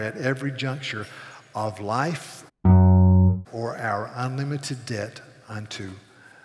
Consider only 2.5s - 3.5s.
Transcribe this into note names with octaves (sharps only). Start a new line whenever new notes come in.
F#2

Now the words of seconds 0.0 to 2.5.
at every juncture of life